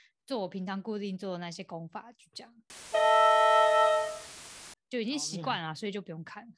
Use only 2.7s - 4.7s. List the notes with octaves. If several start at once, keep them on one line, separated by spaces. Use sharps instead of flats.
A4 D#5 E5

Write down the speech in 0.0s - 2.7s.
做我平常固定做的那些功法，就这样